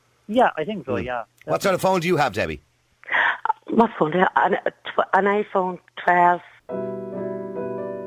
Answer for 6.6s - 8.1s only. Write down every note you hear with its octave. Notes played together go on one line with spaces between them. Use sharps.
B2 G3 E4 B4 E5
B2 G3 E4 D5
B2 G3 E4 B4
D5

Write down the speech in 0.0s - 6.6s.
Yeah, I think so. Yeah. What sort of phone do you have, Debbie? What phone? An, an iPhone 12,